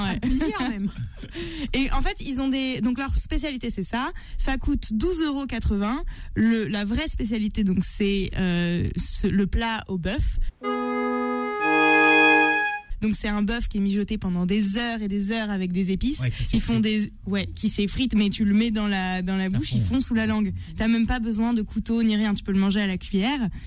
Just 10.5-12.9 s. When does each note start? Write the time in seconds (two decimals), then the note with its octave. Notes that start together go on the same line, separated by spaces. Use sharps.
10.64 B3 G#4
11.62 D#3 G#5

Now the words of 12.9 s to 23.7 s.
Donc c'est un bœuf qui est mijoté pendant des heures et des heures avec des épices. Ouais, qui Ils font des ouais qui s'effritent, mais mais tu le mets dans la dans la Ça bouche, fond. il fond sous la langue. T'as même pas besoin de couteau ni rien, tu peux le manger à la cuillère.